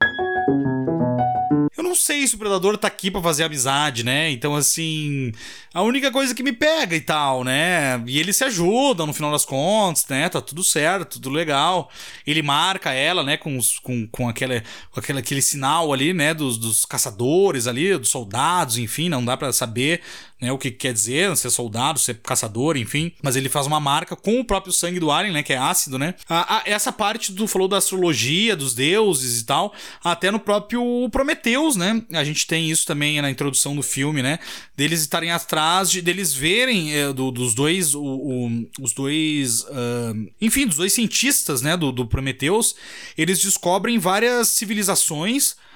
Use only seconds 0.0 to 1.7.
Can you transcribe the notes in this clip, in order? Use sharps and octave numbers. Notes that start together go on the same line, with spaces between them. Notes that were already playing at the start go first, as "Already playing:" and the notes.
G#6
F#4
F#5
C#3
C3
E3
B2
F#5
F#5
D3